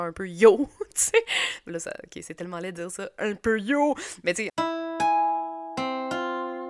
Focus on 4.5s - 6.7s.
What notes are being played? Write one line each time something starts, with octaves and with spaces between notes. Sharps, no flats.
E4
G#5
C4
F4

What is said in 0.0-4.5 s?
un peu yo, tu sais. Là, ça, ok, c'est tellement laid de dire ça, un peu yo, mais tu sais,